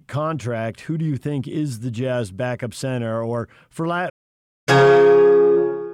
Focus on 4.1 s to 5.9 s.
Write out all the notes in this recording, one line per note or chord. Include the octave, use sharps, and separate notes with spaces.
C#3 F3 G#5 A#5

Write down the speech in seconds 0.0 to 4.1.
contract. Who do you think is the Jazz backup center or for la-